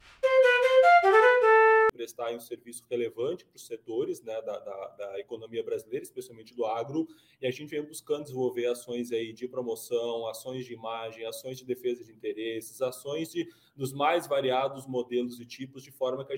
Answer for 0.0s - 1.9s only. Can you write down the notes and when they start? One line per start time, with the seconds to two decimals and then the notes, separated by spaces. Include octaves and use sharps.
0.23 C5
0.43 B4
0.62 C5
0.83 F5
1.03 G4
1.12 A4
1.22 B4
1.41 A4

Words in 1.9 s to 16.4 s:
prestar um serviço relevante para os setores né, da, da, da, economia brasileira, especialmente do agro, e a gente vem buscando desenvolver ações aí de promoção, ações de imagem, ações de defesa de interesses, ações de, dos mais variados modelos e tipos, de forma que a